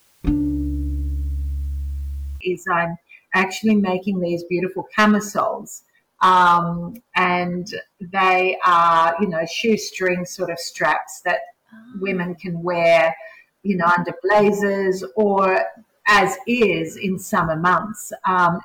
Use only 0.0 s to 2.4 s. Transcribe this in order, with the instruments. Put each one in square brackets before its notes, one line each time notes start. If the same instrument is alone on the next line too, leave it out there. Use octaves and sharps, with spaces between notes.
[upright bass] C#2 D4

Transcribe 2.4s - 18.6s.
is I'm actually making these beautiful camisoles. Um, and they are, you know, shoestring sort of straps that women can wear, you know, under blazers or as is in summer months. Um,